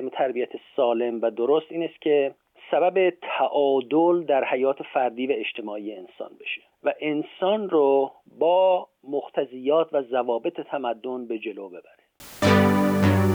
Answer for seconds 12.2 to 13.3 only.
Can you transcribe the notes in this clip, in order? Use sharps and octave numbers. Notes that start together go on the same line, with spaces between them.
G2 D3 G3 B3 D5
G2 F#3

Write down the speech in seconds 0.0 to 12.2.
و تربیت سالم و درست این است که سبب تعادل در حیات فردی و اجتماعی انسان بشه و انسان رو با مختزیات و ضوابط تمدن به جلو ببره.